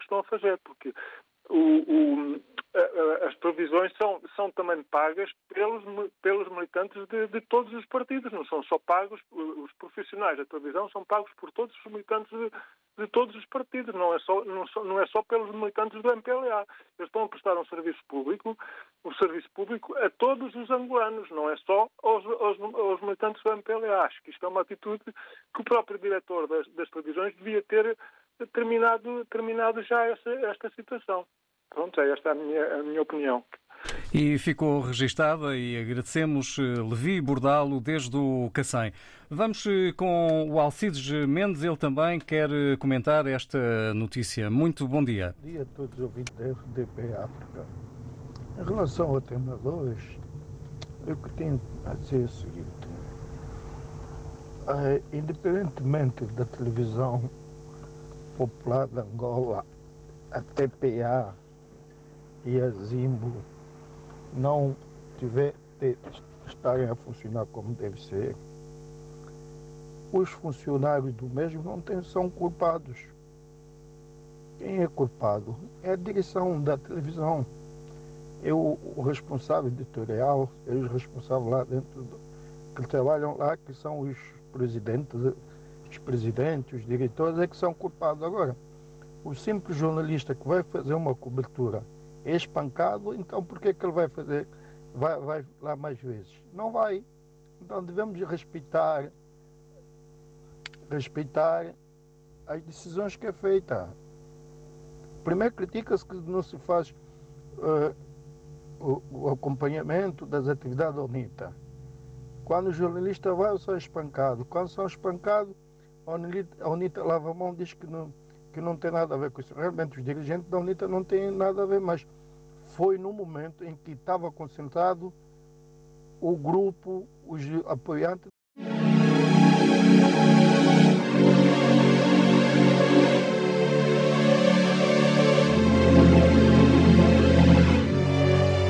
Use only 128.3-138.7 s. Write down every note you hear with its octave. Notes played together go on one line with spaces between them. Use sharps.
D#3 F#3 A3 C#4
G#5
G5
G#5
G5
F#5
C#3 F#3 A#3 D4 C5
C#5
C5
B4
D3 F#3 A3 C5
C#5
D5
C#5
C#5
E2 C3 F3 A3 C#4 C5
B4
C5
F#2 C#3 F#3 D5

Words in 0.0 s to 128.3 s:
estão a fazer, porque o, o, as provisões são, são também pagas pelos, pelos militantes de, de, todos os partidos, não são só pagos, os profissionais da televisão são pagos por todos os militantes de, de todos os partidos, não é, só, não, não, é só pelos militantes do MPLA. Eles estão a prestar um serviço público, um serviço público a todos os angolanos, não é só aos, aos, aos militantes do MPLA. Acho que isto é uma atitude que o próprio diretor das, das televisões devia ter terminado, terminado já essa, esta situação. Pronto, é esta a minha, a minha opinião. E ficou registada e agradecemos eh, Levi Bordalo desde o Cacém. Vamos eh, com o Alcides Mendes, ele também quer eh, comentar esta notícia. Muito bom dia. Bom dia a todos os ouvintes da FDP África. Em relação ao tema 2, o que tenho a dizer é o seguinte. independentemente da televisão popular de Angola, a TPA e a Zimbo não tiver estarem a funcionar como deve ser, os funcionários do mesmo não tem, são culpados. Quem é culpado é a direção da televisão. Eu, o responsável editorial, os responsáveis lá dentro, do, que trabalham lá, que são os presidentes, os presidentes, os diretores, é que são culpados. Agora, o simples jornalista que vai fazer uma cobertura é espancado, então por que, que ele vai fazer, vai, vai lá mais vezes? Não vai. Então devemos respeitar, respeitar as decisões que é feita. Primeiro critica-se que não se faz uh, o, o, acompanhamento das atividades da UNITA. Quando o jornalista vai, são espancados. Quando são espancados, a UNITA, a UNITA lava a mão diz que não, que não tem nada a ver com isso. Realmente os dirigentes da UNITA não têm nada a ver, mas foi no momento em que estava concentrado o grupo, os apoiantes